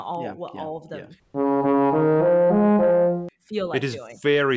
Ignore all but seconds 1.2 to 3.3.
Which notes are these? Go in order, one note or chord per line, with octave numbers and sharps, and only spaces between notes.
C#3
C#3
D#3
F3
G#3
F3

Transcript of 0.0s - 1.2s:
all yeah, what yeah, all of them